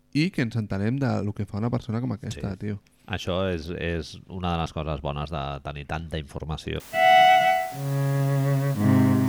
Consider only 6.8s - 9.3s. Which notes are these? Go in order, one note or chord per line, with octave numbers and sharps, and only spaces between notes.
E5 F#5
C#3
G#2 C3